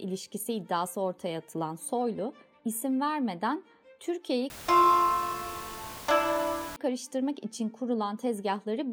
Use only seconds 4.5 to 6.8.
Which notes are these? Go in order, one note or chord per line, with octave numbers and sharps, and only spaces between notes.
A3 F4
D4 E4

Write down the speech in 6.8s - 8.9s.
karıştırmak için kurulan tezgahları